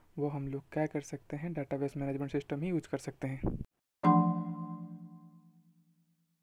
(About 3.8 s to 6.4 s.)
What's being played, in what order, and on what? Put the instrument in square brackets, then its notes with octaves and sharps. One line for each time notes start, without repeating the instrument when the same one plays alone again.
[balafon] E3 F3 A3 D4 F#5 C6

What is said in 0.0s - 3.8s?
वो हम लोग क्या कर सकते हैं? डाटाबेस मैनेजमेंट सिस्टम ही यूज़ कर सकते हैं।